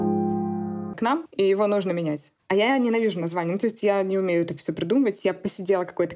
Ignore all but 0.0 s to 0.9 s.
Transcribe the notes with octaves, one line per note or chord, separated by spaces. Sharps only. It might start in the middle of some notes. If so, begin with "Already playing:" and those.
Already playing: G#2 F3 G#3 G5